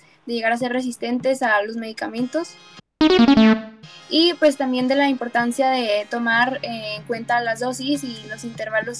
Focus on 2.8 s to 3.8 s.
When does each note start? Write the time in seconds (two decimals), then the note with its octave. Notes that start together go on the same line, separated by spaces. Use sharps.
3.01 D#4
3.10 F#4
3.19 A#3
3.28 C#4
3.37 A3